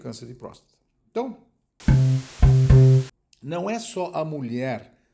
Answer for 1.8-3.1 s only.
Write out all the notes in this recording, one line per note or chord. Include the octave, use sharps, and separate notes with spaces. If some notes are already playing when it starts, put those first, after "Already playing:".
C3
C3
C3